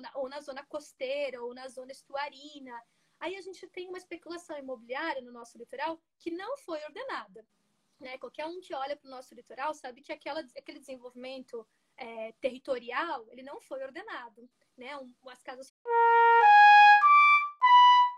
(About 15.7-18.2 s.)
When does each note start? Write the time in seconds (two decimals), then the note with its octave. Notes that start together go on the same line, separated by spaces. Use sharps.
15.88 A#4
16.42 G#5
17.02 D6
17.63 B5